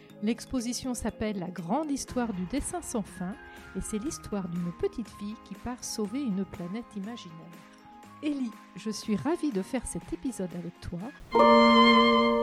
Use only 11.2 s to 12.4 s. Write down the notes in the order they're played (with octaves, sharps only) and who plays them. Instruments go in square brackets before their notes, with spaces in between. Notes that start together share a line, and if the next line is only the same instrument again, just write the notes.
[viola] A#3 C6 [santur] A#4 D5